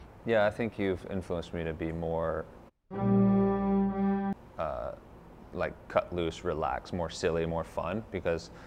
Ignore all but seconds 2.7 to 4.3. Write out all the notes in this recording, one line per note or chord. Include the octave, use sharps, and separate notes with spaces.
A#1 A#2 G3
G3